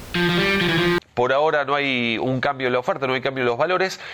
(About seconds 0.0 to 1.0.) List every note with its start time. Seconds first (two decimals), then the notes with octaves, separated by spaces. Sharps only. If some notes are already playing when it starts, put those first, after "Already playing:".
0.15 F3
0.29 F3
0.38 G3
0.61 F3
0.69 E3
0.78 F3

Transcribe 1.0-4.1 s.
por ahora no hay un cambio en la oferta, no hay cambio en los valores